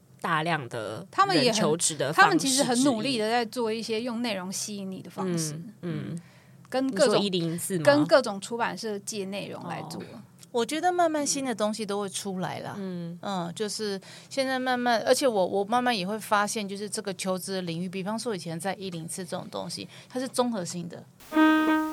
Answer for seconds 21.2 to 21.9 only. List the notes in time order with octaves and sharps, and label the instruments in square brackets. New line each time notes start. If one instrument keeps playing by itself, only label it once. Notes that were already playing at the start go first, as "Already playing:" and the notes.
[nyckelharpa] D#4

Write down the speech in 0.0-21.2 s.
大量的他们也求职的，他们其实很努力的在做一些用内容吸引你的方式。嗯。嗯跟各种跟各种出版社借内容来做。哦我觉得慢慢新的东西都会出来了，嗯嗯，就是现在慢慢，而且我我慢慢也会发现，就是这个求职的领域，比方说以前在一零四这种东西，它是综合性的，